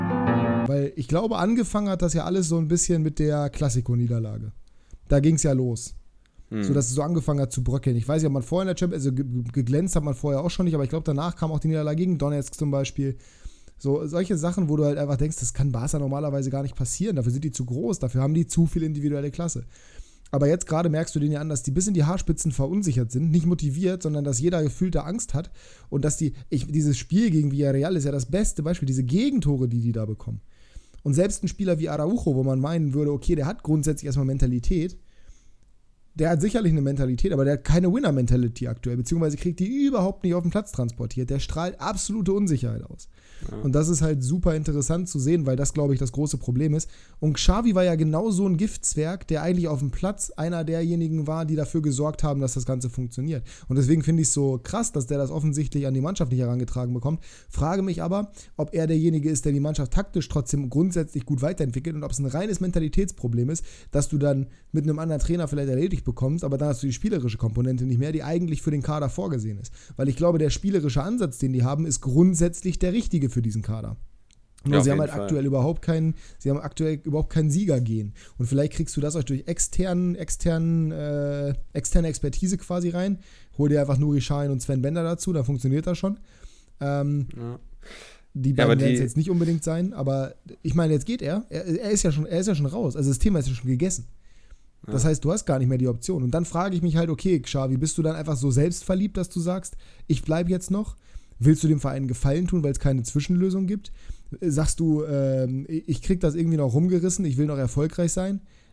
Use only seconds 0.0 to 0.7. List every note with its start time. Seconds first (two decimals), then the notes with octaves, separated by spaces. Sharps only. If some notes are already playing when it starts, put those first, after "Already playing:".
Already playing: G#1 F3
0.10 B3
0.27 A#2
0.44 A#2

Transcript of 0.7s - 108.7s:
Weil ich glaube, angefangen hat das ja alles so ein bisschen mit der Klassiko-Niederlage da ging es ja los. Hm. So dass es so angefangen hat zu bröckeln. Ich weiß nicht, ob man vorher in der Champions, also geglänzt hat man vorher auch schon nicht, aber ich glaube, danach kam auch die Niederlage gegen Donetsk zum Beispiel. So, solche Sachen, wo du halt einfach denkst, das kann Barca normalerweise gar nicht passieren. Dafür sind die zu groß, dafür haben die zu viel individuelle Klasse. Aber jetzt gerade merkst du denen ja an, dass die bis in die Haarspitzen verunsichert sind, nicht motiviert, sondern dass jeder gefühlte Angst hat und dass die, ich, dieses Spiel gegen Villarreal ist ja das beste Beispiel, diese Gegentore, die die da bekommen. Und selbst ein Spieler wie Araujo, wo man meinen würde, okay, der hat grundsätzlich erstmal Mentalität, der hat sicherlich eine Mentalität, aber der hat keine Winner-Mentality aktuell, beziehungsweise kriegt die überhaupt nicht auf den Platz transportiert. Der strahlt absolute Unsicherheit aus. Ja. Und das ist halt super interessant zu sehen, weil das, glaube ich, das große Problem ist. Und Xavi war ja genau so ein Giftzwerg, der eigentlich auf dem Platz einer derjenigen war, die dafür gesorgt haben, dass das Ganze funktioniert. Und deswegen finde ich es so krass, dass der das offensichtlich an die Mannschaft nicht herangetragen bekommt. Frage mich aber, ob er derjenige ist, der die Mannschaft taktisch trotzdem grundsätzlich gut weiterentwickelt und ob es ein reines Mentalitätsproblem ist, dass du dann mit einem anderen Trainer vielleicht erledigt bekommst, aber dann hast du die spielerische Komponente nicht mehr, die eigentlich für den Kader vorgesehen ist. Weil ich glaube, der spielerische Ansatz, den die haben, ist grundsätzlich der richtige für diesen Kader. Nur ja, sie haben halt Fall. aktuell überhaupt keinen, sie haben aktuell überhaupt keinen Sieger gehen. Und vielleicht kriegst du das euch durch externen, externen, äh, externe Expertise quasi rein. Hol dir einfach Nuri Schein und Sven Bender dazu, dann funktioniert das schon. Ähm, ja. Die beiden ja, werden es jetzt nicht unbedingt sein, aber ich meine, jetzt geht er. er. Er ist ja schon, er ist ja schon raus. Also das Thema ist ja schon gegessen. Das heißt, du hast gar nicht mehr die Option. Und dann frage ich mich halt, okay, Xavi, bist du dann einfach so selbstverliebt, dass du sagst, ich bleibe jetzt noch? Willst du dem Verein Gefallen tun, weil es keine Zwischenlösung gibt? Sagst du, äh, ich krieg das irgendwie noch rumgerissen, ich will noch erfolgreich sein?